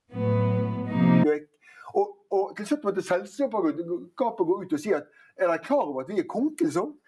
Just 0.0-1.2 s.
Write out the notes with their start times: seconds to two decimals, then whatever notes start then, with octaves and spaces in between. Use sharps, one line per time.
0.12 A2 F#3 B3
0.90 C3 F3 A#3 D#4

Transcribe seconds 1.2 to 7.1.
Og, gikk. og, og til slutt måtte selskapet gå ut og si at er dere klar over at vi er konk, liksom?